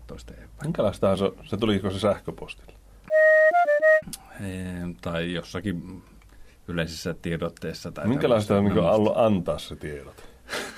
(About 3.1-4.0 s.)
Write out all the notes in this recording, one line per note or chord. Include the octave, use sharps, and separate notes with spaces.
D#5
F5
D5
D#5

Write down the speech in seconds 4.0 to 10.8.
Ee, tai jossakin yleisissä tiedotteessa. Tai Minkälaista on niin ollut antaa se tiedot?